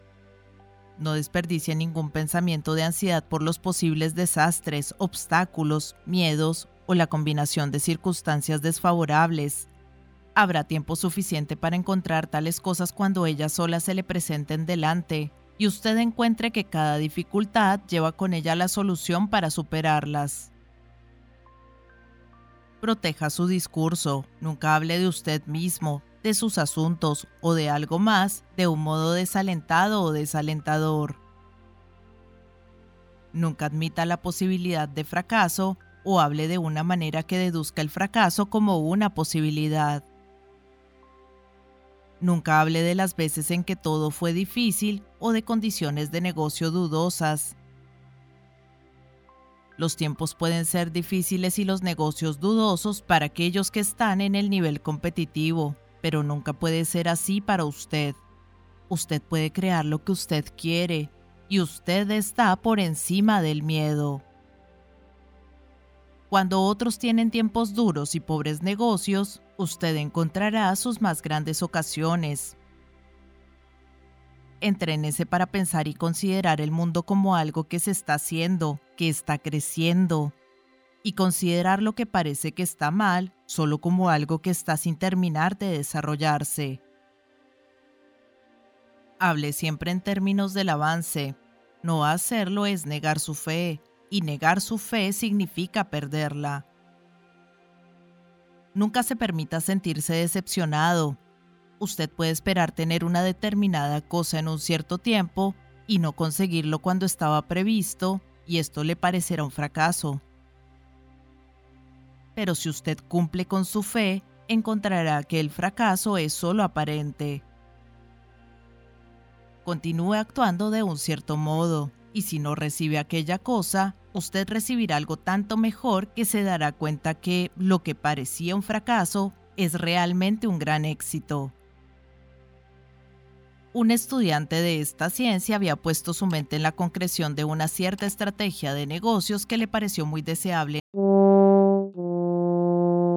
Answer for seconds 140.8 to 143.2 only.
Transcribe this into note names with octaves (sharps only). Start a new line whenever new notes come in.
G3
F3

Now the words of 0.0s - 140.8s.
No desperdicie ningún pensamiento de ansiedad por los posibles desastres, obstáculos, miedos o la combinación de circunstancias desfavorables habrá tiempo suficiente para encontrar tales cosas cuando ellas solas se le presenten delante y usted encuentre que cada dificultad lleva con ella la solución para superarlas. Proteja su discurso, nunca hable de usted mismo, de sus asuntos o de algo más de un modo desalentado o desalentador. Nunca admita la posibilidad de fracaso o hable de una manera que deduzca el fracaso como una posibilidad. Nunca hable de las veces en que todo fue difícil o de condiciones de negocio dudosas. Los tiempos pueden ser difíciles y los negocios dudosos para aquellos que están en el nivel competitivo, pero nunca puede ser así para usted. Usted puede crear lo que usted quiere y usted está por encima del miedo. Cuando otros tienen tiempos duros y pobres negocios, usted encontrará sus más grandes ocasiones. Entrénese para pensar y considerar el mundo como algo que se está haciendo, que está creciendo, y considerar lo que parece que está mal solo como algo que está sin terminar de desarrollarse. Hable siempre en términos del avance. No hacerlo es negar su fe, y negar su fe significa perderla. Nunca se permita sentirse decepcionado. Usted puede esperar tener una determinada cosa en un cierto tiempo y no conseguirlo cuando estaba previsto, y esto le parecerá un fracaso. Pero si usted cumple con su fe, encontrará que el fracaso es solo aparente. Continúe actuando de un cierto modo y si no recibe aquella cosa, usted recibirá algo tanto mejor que se dará cuenta que lo que parecía un fracaso es realmente un gran éxito. Un estudiante de esta ciencia había puesto su mente en la concreción de una cierta estrategia de negocios que le pareció muy deseable